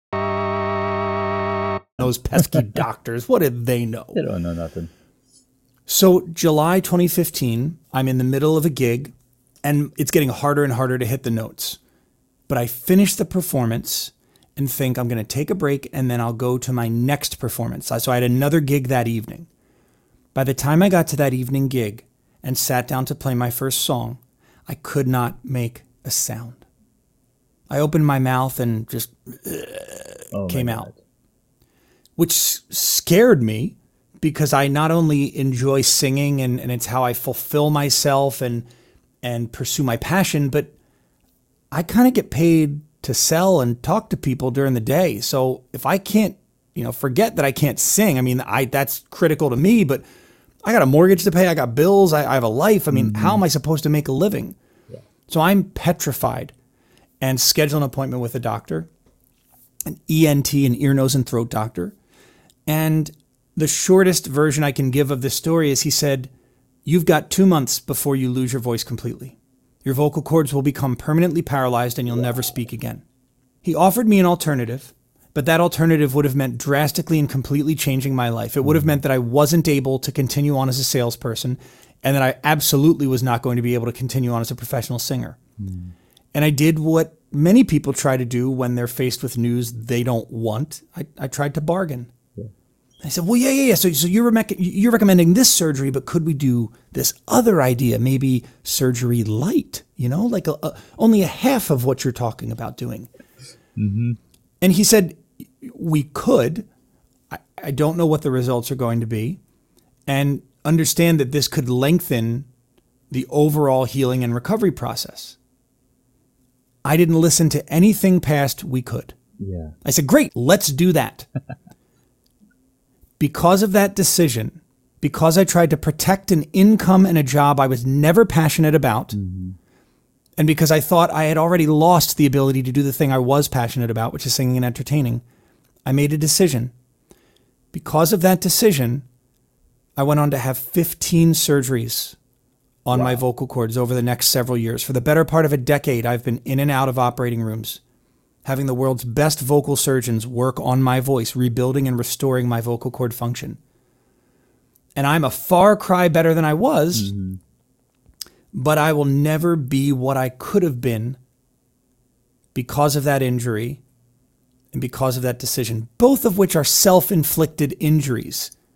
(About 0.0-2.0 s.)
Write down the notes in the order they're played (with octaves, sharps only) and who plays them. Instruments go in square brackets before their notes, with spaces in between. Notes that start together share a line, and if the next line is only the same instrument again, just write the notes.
[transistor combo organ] G2 G4 D#5 E5 A#5 C#6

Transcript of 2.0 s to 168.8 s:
those pesky doctors. What did they know? They don't know nothing. So, July 2015, I'm in the middle of a gig and it's getting harder and harder to hit the notes. But I finish the performance and think I'm going to take a break and then I'll go to my next performance. So I had another gig that evening. By the time I got to that evening gig and sat down to play my first song, I could not make a sound. I opened my mouth and just oh came out, which scared me because I not only enjoy singing and, and it's how I fulfill myself and and pursue my passion, but I kind of get paid to sell and talk to people during the day. So if I can't, you know, forget that I can't sing, I mean, I that's critical to me, but I got a mortgage to pay. I got bills. I, I have a life. I mean, mm-hmm. how am I supposed to make a living? Yeah. So I'm petrified and schedule an appointment with a doctor, an ENT, an ear, nose, and throat doctor. And the shortest version I can give of this story is he said, You've got two months before you lose your voice completely. Your vocal cords will become permanently paralyzed and you'll never speak again. He offered me an alternative But that alternative would have meant drastically and completely changing my life. It would have meant that I wasn't able to continue on as a salesperson and that I absolutely was not going to be able to continue on as a professional singer. Mm. And I did what many people try to do when they're faced with news they don't want. I, I tried to bargain. Yeah. I said, well, yeah, yeah, yeah. So, so you're, rec- you're recommending this surgery, but could we do this other idea? Maybe surgery light, you know, like a, a, only a half of what you're talking about doing. Mm-hmm. And he said, we could. I, I don't know what the results are going to be. And understand that this could lengthen the overall healing and recovery process. I didn't listen to anything past we could. Yeah. I said, great, let's do that. because of that decision, because I tried to protect an income and a job I was never passionate about, mm-hmm. and because I thought I had already lost the ability to do the thing I was passionate about, which is singing and entertaining, I made a decision. Because of that decision, I went on to have 15 surgeries on wow. my vocal cords over the next several years. For the better part of a decade, I've been in and out of operating rooms, having the world's best vocal surgeons work on my voice, rebuilding and restoring my vocal cord function. And I'm a far cry better than I was, mm-hmm. but I will never be what I could have been because of that injury and because of that decision, both of which are self inflicted injuries,